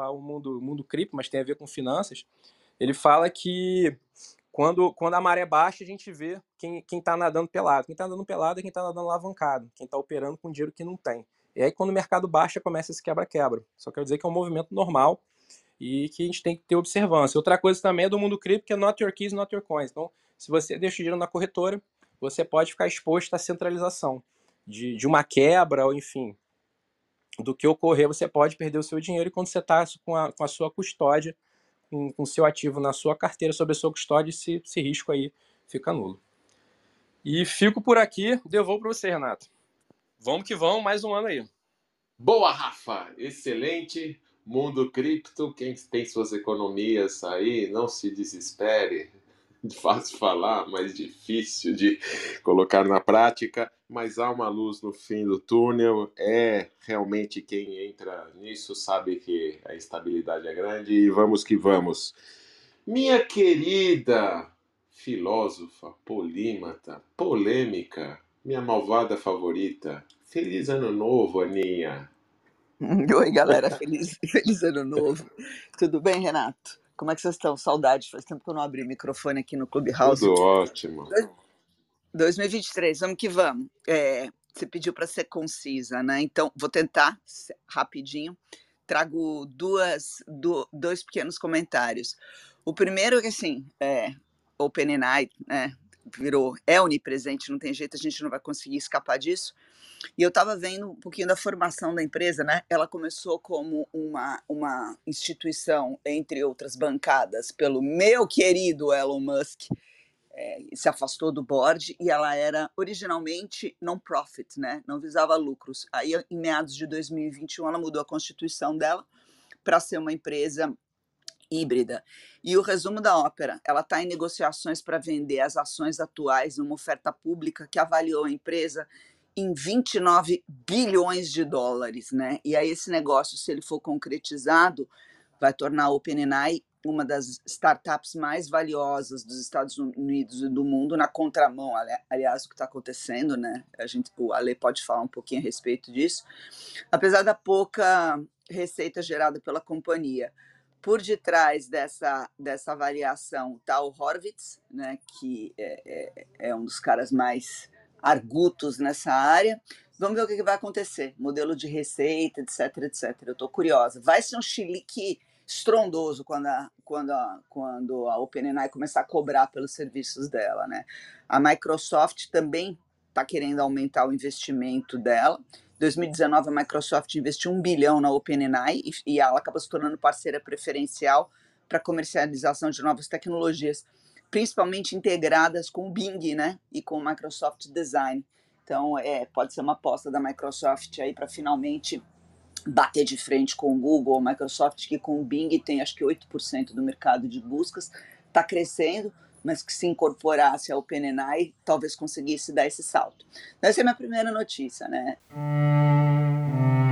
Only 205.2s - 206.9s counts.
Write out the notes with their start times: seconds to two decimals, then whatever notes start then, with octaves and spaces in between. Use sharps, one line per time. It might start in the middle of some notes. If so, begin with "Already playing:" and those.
205.34 D3
206.49 C3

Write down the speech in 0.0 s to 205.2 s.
ao mundo, mundo cripto, mas tem a ver com finanças, ele fala que quando, quando a maré baixa, a gente vê quem, quem tá nadando pelado. Quem está nadando pelado é quem está nadando alavancado, quem está operando com dinheiro que não tem. E aí, quando o mercado baixa, começa esse quebra-quebra. Só quero dizer que é um movimento normal e que a gente tem que ter observância. Outra coisa também é do mundo cripto, que é not your keys, not your coins. Então, se você deixa o dinheiro na corretora, você pode ficar exposto à centralização de, de uma quebra, ou enfim, do que ocorrer, você pode perder o seu dinheiro e quando você está com a, com a sua custódia, com seu ativo na sua carteira sob a sua custódia, esse, esse risco aí fica nulo. E fico por aqui, devolvo para você, Renato. Vamos que vamos, mais um ano aí. Boa, Rafa! Excelente. Mundo cripto, quem tem suas economias aí, não se desespere. Fácil falar, mas difícil de colocar na prática. Mas há uma luz no fim do túnel. É realmente quem entra nisso sabe que a estabilidade é grande e vamos que vamos. Minha querida filósofa, polímata, polêmica, minha malvada favorita. Feliz ano novo, Aninha. Oi, galera, feliz, feliz ano novo. Tudo bem, Renato? Como é que vocês estão? Saudade, faz tempo que eu não abri o microfone aqui no Clubhouse. Tudo ótimo. 2023, vamos que vamos. É, você pediu para ser concisa, né? Então, vou tentar rapidinho. Trago duas, do, dois pequenos comentários. O primeiro é que, assim, é, OpenAI, né, virou, é onipresente, não tem jeito, a gente não vai conseguir escapar disso. E eu estava vendo um pouquinho da formação da empresa, né? Ela começou como uma, uma instituição, entre outras bancadas, pelo meu querido Elon Musk, é, se afastou do board e ela era originalmente non-profit, né? Não visava lucros. Aí, em meados de 2021, ela mudou a constituição dela para ser uma empresa híbrida. E o resumo da ópera, ela está em negociações para vender as ações atuais numa oferta pública que avaliou a empresa em 29 bilhões de dólares, né? E aí esse negócio, se ele for concretizado, vai tornar a OpenAI uma das startups mais valiosas dos Estados Unidos e do mundo na contramão, aliás, o que está acontecendo, né? A gente, o Ale pode falar um pouquinho a respeito disso. Apesar da pouca receita gerada pela companhia, por detrás dessa, dessa avaliação está o Horvitz, né, que é, é, é, um dos caras mais argutos nessa área. Vamos ver o que, vai acontecer. Modelo de receita, etc, etc. Eu estou curiosa. Vai ser um chilique estrondoso quando a, quando a, quando a OpenAI começar a cobrar pelos serviços dela. Né? A Microsoft também está querendo aumentar o investimento dela. 2019 a Microsoft investiu um bilhão na OpenAI e, e ela acaba se tornando parceira preferencial para comercialização de novas tecnologias, principalmente integradas com o Bing, né, e com o Microsoft Design. Então, é, pode ser uma aposta da Microsoft aí para finalmente bater de frente com o Google, Microsoft que com o Bing tem acho que 8% do mercado de buscas, está crescendo, mas que se incorporasse ao OpenAI, talvez conseguisse dar esse salto. Então, essa é a minha primeira notícia, né?